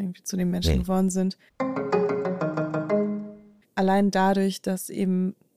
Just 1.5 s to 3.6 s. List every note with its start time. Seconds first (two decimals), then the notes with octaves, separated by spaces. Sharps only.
1.60 C4
1.77 C#3
1.93 F#3 G#4
2.09 C#3
2.25 F#3
2.41 D#3
2.57 D#3
2.74 D#3
2.90 G#3